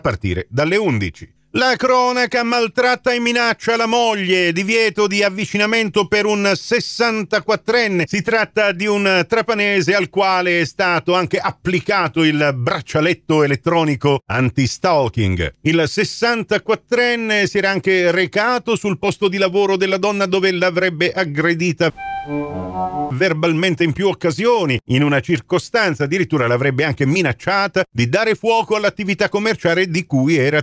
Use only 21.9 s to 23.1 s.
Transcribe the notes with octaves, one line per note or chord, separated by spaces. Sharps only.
G5
D3
F#2
F#3
D3